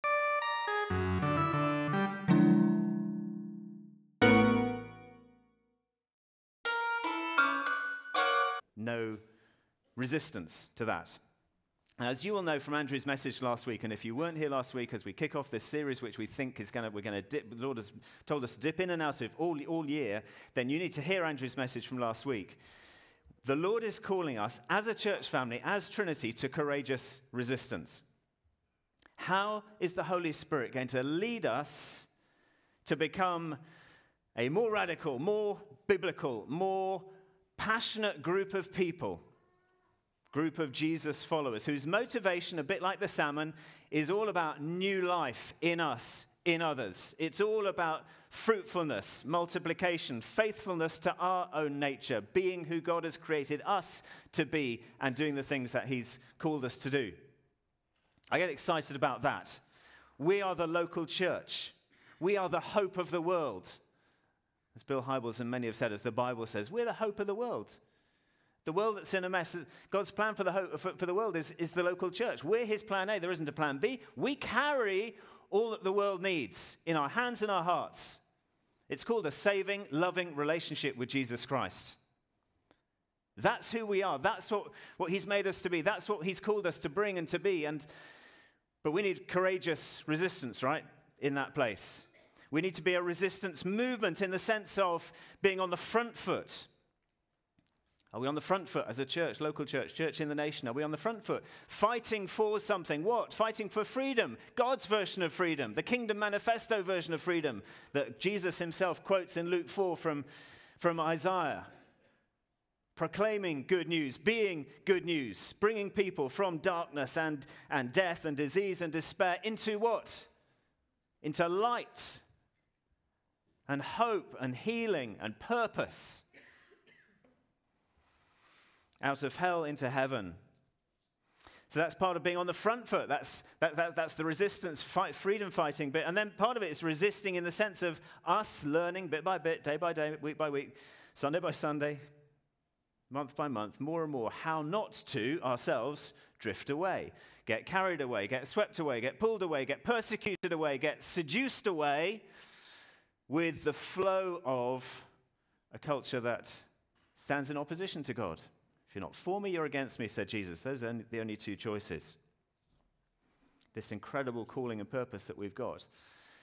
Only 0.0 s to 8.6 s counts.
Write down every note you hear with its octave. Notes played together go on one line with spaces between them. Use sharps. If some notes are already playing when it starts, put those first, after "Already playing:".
D5
A#5
G#4
F#2
D3
E4
D3
G3
D3 F3 F#3 G#3 D4 E4
A1 B3 A#4 F#5 C#6 D7
A#4
E4 A4
C#4 D6 F6 G6
F#6
A#3 C#5 F#5 D6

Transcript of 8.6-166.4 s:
no resistance to that. As you will know from Andrew's message last week, and if you weren't here last week, as we kick off this series, which we think is going to, we're going to dip, the Lord has told us to dip in and out of all, all year, then you need to hear Andrew's message from last week. The Lord is calling us as a church family, as Trinity, to courageous resistance. How is the Holy Spirit going to lead us to become a more radical, more biblical, more passionate group of people? group of Jesus followers whose motivation, a bit like the salmon, is all about new life in us, in others. It's all about fruitfulness, multiplication, faithfulness to our own nature, being who God has created us to be, and doing the things that He's called us to do. I get excited about that. We are the local church, we are the hope of the world. As Bill Hybels and many have said, as the Bible says, we're the hope of the world. The world that's in a mess, God's plan for the, hope, for, for the world is, is the local church. We're his plan A, there isn't a plan B. We carry all that the world needs in our hands and our hearts. It's called a saving, loving relationship with Jesus Christ. That's who we are. That's what, what he's made us to be. That's what he's called us to bring and to be. And, but we need courageous resistance, right, in that place. We need to be a resistance movement in the sense of being on the front foot are we on the front foot as a church, local church, church in the nation? Are we on the front foot? Fighting for something. What? Fighting for freedom. God's version of freedom. The Kingdom Manifesto version of freedom that Jesus himself quotes in Luke 4 from, from Isaiah. Proclaiming good news, being good news, bringing people from darkness and, and death and disease and despair into what? Into light and hope and healing and purpose out of hell into heaven. So that's part of being on the front foot. That's, that, that, that's the resistance, fight, freedom fighting bit. And then part of it is resisting in the sense of us learning bit by bit, day by day, week by week, Sunday by Sunday, month by month, more and more, how not to ourselves drift away, get carried away, get swept away, get pulled away, get persecuted away, get seduced away with the flow of a culture that stands in opposition to God. If you're not for me, you're against me, said Jesus. Those are the only two choices. This incredible calling and purpose that we've got.